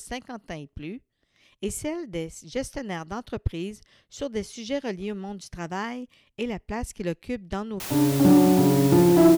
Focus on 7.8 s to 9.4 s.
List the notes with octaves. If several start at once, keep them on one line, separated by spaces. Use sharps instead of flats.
C#3 D4
C#4
F#3 D4
C#3
F3
E4